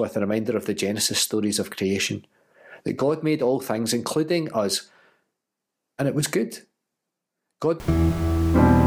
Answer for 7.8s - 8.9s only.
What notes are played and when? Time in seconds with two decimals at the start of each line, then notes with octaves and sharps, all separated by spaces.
7.88 E2 E3
8.10 E2 E3
8.54 B2 G3 C4